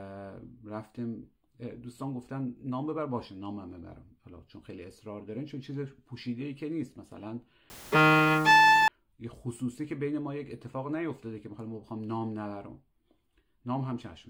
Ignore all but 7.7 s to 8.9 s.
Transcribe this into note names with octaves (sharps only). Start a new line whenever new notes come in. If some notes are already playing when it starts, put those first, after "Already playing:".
D#3
A5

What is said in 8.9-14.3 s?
یه خصوصی که بین ما یک اتفاق نیفتاده که ما بخوام نام نبرم. نام هم چشم.